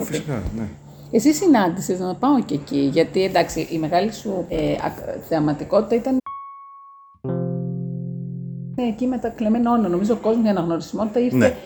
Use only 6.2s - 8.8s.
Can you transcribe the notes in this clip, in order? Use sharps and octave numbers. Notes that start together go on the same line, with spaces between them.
C#6
C3 F3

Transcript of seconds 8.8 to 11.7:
εκεί με τα κλεμμένα όνειρα. Νομίζω ο κόσμος η αναγνωρισιμότητα ήρθε Ναι.